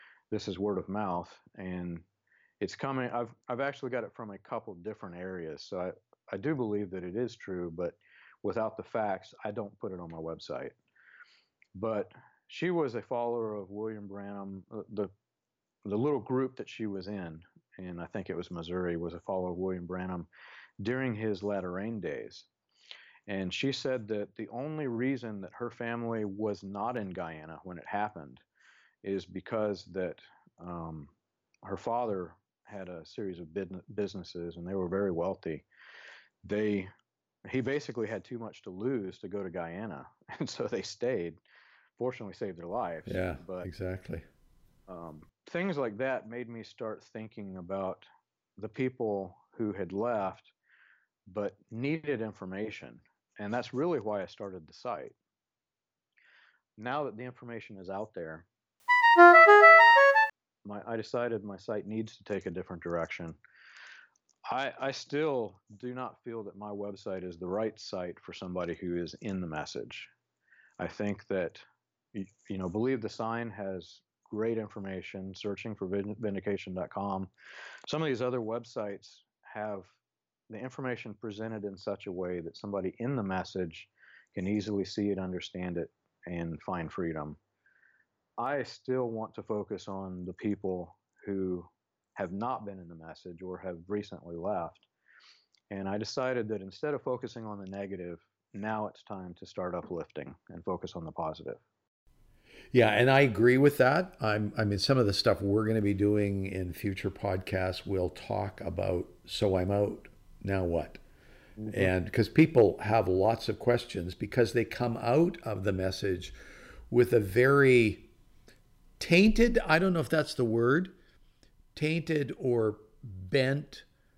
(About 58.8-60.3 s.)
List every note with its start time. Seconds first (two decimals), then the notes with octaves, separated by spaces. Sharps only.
58.89 B5
59.03 A#5
59.17 F4
59.33 E5
59.47 G#4
59.62 E5
59.79 A#5
59.97 C#5
60.15 A5